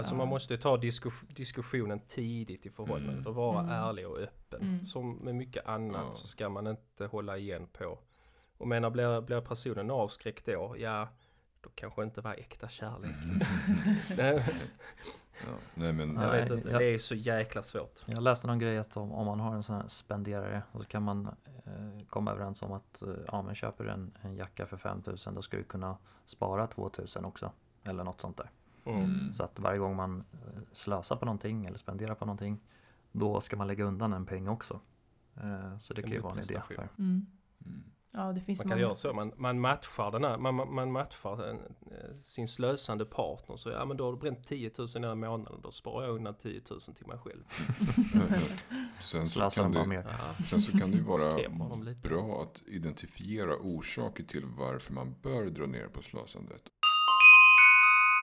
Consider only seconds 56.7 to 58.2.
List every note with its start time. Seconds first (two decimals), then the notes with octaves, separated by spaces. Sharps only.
56.83 D#6 F7
57.08 C6
57.20 D#7
57.33 C6
57.58 F#6 C#7
57.83 D#6